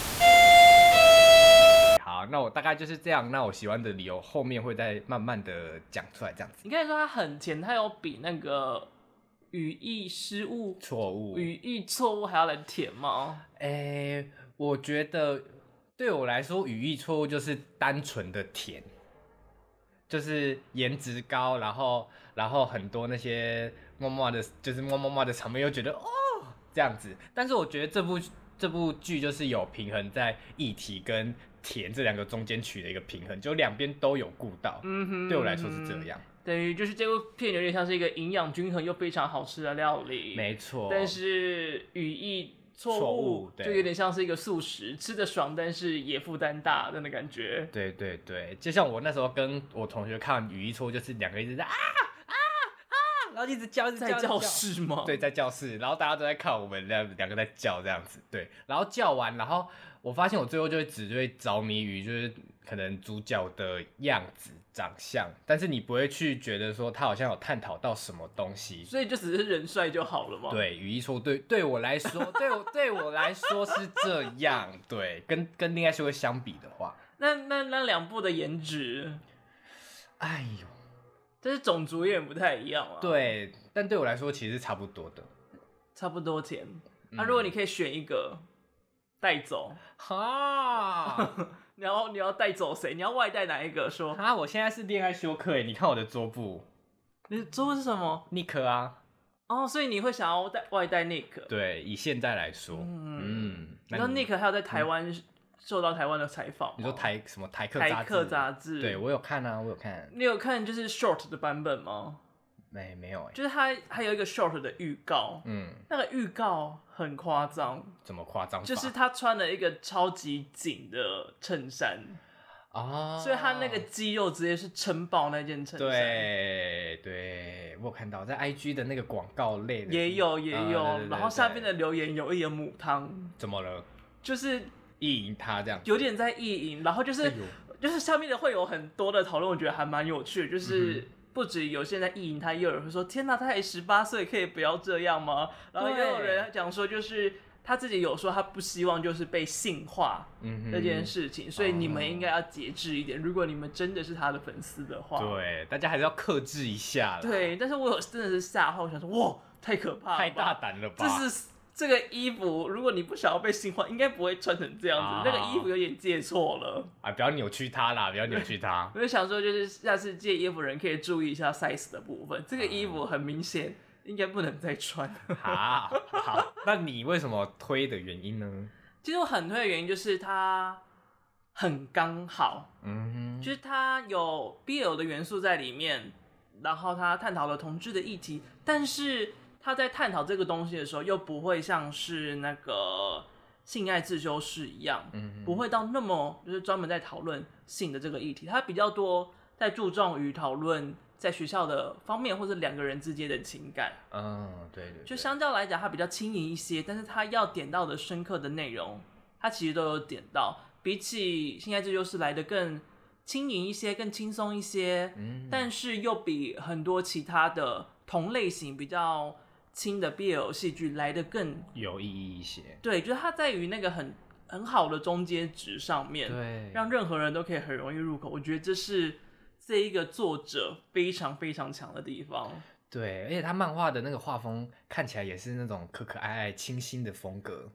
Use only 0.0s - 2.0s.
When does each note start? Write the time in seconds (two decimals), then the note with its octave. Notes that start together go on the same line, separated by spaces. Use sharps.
0.22 F5
0.93 E5